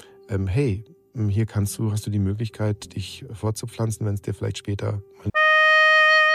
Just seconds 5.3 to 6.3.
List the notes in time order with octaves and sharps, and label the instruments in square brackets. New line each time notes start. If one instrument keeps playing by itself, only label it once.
[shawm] D#5